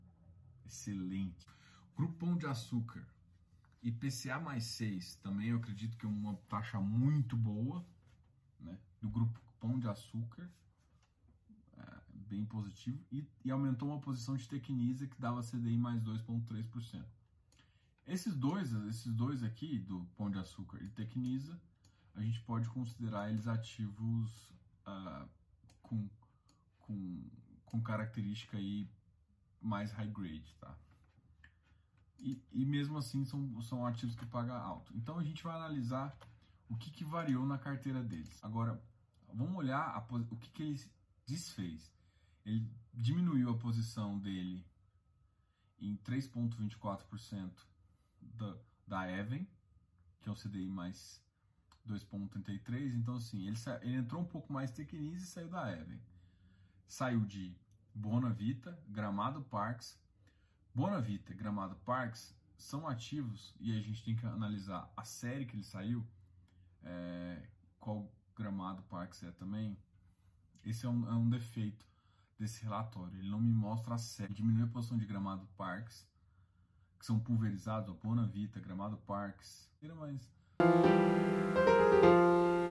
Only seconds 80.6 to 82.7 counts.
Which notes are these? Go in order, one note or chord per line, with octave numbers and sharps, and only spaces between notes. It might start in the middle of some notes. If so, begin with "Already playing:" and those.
Already playing: E3 F3 E4 F4
G3 G4
C5
A#4
G#4
G4
F3 F4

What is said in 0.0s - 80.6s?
Excelente. Grupo Pão de Açúcar IPCA mais 6 também eu acredito que é uma taxa muito boa, né? Do grupo Pão de Açúcar, é, bem positivo, e, e, aumentou uma posição de Tecnisa que dava CDI mais 2,3%. Esses dois, esses dois aqui, do Pão de Açúcar e Tecnisa, a gente pode considerar eles ativos uh, com, com, com característica aí mais high grade, tá? e, e mesmo assim são, são ativos que pagam alto. Então a gente vai analisar o que, que variou na carteira deles. Agora, vamos olhar a, o que, que ele desfez. Ele diminuiu a posição dele em 3,24% da, da Even, que é o CDI mais 2,33. Então, assim, ele, ele entrou um pouco mais Tecnis e saiu da Even. Saiu de Bona Vita, Gramado Parks. Bona Vita, Gramado Parks são ativos e a gente tem que analisar a série que ele saiu, é, qual Gramado Parks é também. Esse é um, é um defeito desse relatório. Ele não me mostra a série. Diminui a posição de Gramado Parks, que são pulverizados, a Bona Vita, Gramado Parks, mas